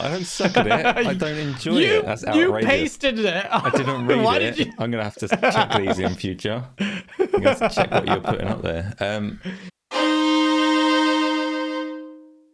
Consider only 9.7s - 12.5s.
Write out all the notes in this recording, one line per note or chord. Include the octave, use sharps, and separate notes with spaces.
D#4 C5